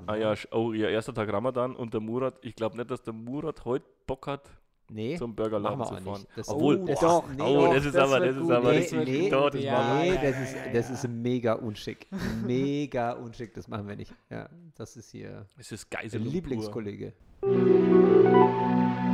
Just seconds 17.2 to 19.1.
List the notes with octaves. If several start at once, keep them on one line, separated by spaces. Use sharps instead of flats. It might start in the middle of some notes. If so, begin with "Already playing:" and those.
B2 F#3 B3 G4
F#4
E4
E4
F#4
G4
A4
F#5
B5
A5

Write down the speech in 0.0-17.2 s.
Oh, ah, ja. oh, ja, erster Tag Ramadan und der Murat, ich glaube nicht, dass der Murat heute Bock hat, Nee, zum Burgerladen zu fahren. Das- Obwohl, Oh, das, doch, ist, nee, oh, doch, das ist das aber, das ist aber Nee, richtig. nee, doch, das ja, nee, das, ist, das ist mega unschick. Mega unschick, das machen wir nicht. Ja, das ist hier Es ist der Lieblingskollege.